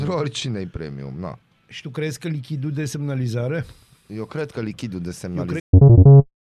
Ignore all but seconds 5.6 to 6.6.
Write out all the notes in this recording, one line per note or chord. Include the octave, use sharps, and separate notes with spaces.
F#2
C#3
A#2
F#2
C#3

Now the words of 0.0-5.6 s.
Pentru oricine e premium, na. Și tu crezi că lichidul de semnalizare? Eu cred că lichidul de Eu semnalizare...